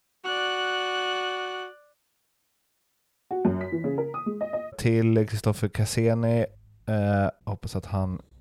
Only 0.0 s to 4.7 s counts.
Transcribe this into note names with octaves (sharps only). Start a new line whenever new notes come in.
F#4 D5 F#6
F#4
F#2
B6
E3
C#3
A#4
D#6
G#3
D#5
D#5